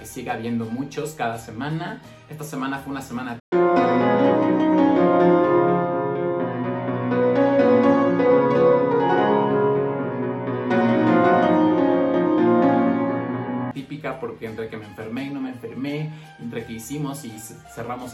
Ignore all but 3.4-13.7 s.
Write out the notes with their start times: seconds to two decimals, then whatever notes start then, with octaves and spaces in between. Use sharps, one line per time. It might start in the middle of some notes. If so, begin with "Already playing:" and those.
3.52 F3 F#3 F4
3.76 B2 B3 B4
4.00 F#3 G#3 G#4
4.19 C#4
4.24 F#3 D#4
4.42 D#4
4.48 F#3
4.60 D#4
4.72 F#3
4.78 C#4
4.96 F3 F4
5.13 D#4
5.20 F3 F4
5.44 C#3 F3 F4
5.68 F3
5.92 C#3
6.15 F3
6.40 B2
6.64 F#3
6.88 B2
7.11 F#3 B3 B4
7.35 F#3 C#4 C#5
7.59 A#2 B3 B4
7.83 F3 C#4 C#5
8.07 F3
8.19 B3 B4
8.31 C#3
8.50 C#5
8.55 F3 B3 B4
8.79 C#3
8.91 A#4
9.00 F3 G#4
9.09 F#4
9.17 G#3 G#4
9.27 C#3
9.51 C#3
9.75 F#3
9.99 B2
10.22 F#3
10.47 B2
10.70 A#2 F#3 F#4
10.89 D#4
10.94 A#2
11.07 F3 F4
11.18 A#2
11.24 F#3 F#4
11.42 F3 D#4
11.66 F3
11.78 C#4
11.90 F3
12.14 F3 D#4
12.38 A#2 F3 F4
12.62 A#2 C#4
12.86 F#3
13.10 B2
13.34 B2